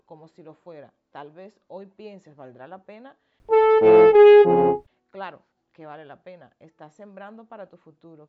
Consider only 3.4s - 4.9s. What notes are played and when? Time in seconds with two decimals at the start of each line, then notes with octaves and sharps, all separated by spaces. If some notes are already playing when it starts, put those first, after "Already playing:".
3.50 A4
3.81 A2 F3 A4
4.13 G#4
4.45 F2 C#3 F3 G#4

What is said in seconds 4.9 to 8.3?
Claro que vale la pena. Estás sembrando para tu futuro.